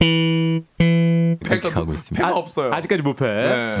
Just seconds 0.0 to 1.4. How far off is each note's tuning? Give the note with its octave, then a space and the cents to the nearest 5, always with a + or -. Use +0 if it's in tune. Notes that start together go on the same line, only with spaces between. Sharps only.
E3 -15
E3 +25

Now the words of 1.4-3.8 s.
그렇게 패가, 가고 있습니다. 패가 없어요. 아직까지 무패. 네.